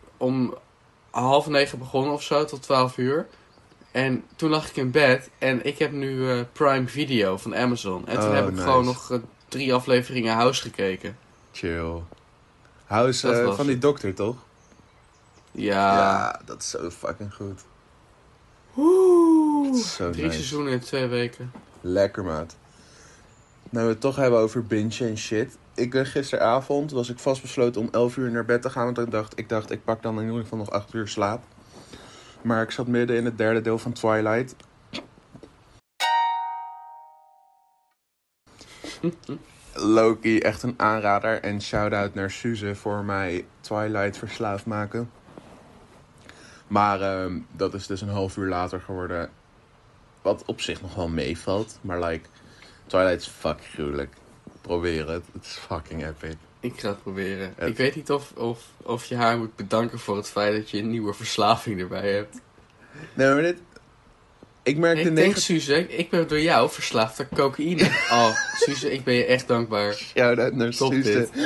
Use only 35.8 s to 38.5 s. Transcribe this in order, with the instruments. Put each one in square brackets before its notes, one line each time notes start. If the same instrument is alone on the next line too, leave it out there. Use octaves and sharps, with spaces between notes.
[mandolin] D#5 F#5 G5 A#5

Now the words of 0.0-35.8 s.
om half negen begonnen of zo, tot 12 uur. En toen lag ik in bed en ik heb nu eh, Prime Video van Amazon. En toen Oh, heb ik nice. gewoon nog eh, drie afleveringen House gekeken. Chill. House eh, van die dokter, toch? Ja, dat is zo fucking goed. Oeh, Zo drie nice. seizoenen in twee weken. Lekker, maat. Nou, we het toch hebben over binge en shit. Ik ben gisteravond, was ik vastbesloten om 11 uur naar bed te gaan. Want ik dacht, ik dacht, ik pak dan in ieder geval nog 8 uur slaap. Maar ik zat midden in het derde deel van Twilight.